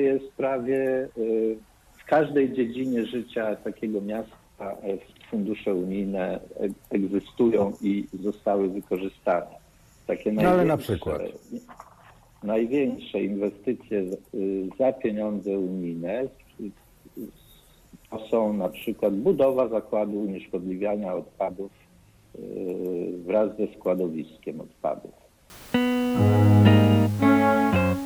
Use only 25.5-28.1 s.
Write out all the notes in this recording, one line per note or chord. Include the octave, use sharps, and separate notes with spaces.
B3
G#2
G3 A#3 D#4
A3 C#4
F#2 F#4 C5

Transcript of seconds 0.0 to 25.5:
jest prawie y, w każdej dziedzinie życia takiego miasta e, fundusze unijne e- egzystują i zostały wykorzystane. Takie No, ale na przykład? Największe inwestycje y, za pieniądze unijne to są na przykład budowa zakładu unieszkodliwiania odpadów y, wraz ze składowiskiem odpadów.